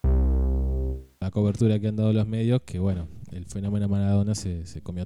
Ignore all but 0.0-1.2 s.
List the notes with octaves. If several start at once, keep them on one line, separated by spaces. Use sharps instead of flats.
C2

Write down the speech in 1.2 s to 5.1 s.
la cobertura que han dado los medios, que bueno, el fenómeno Maradona se, se comió